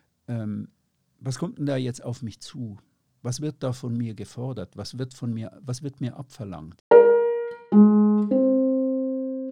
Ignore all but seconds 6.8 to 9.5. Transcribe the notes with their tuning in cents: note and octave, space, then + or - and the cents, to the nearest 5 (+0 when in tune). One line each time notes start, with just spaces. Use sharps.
A#4 +20
G#3 +20
C4 +10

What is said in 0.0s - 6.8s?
ähm, was kommt denn da jetzt auf mich zu? Was wird da von mir gefordert? Was wird von mir, was wird mir abverlangt?